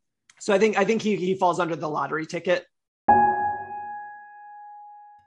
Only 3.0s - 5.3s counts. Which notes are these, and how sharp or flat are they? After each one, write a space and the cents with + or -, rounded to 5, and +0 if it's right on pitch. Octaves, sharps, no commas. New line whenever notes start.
G#5 -5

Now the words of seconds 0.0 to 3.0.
so I think, I think he, he falls under the lottery ticket